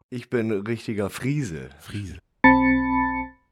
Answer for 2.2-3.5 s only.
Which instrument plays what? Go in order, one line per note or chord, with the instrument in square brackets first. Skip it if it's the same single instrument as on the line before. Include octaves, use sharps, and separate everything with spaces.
[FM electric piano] B1 C4 A5 B5 A6 C#7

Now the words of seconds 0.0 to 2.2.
Ich bin richtiger Friese. Friese.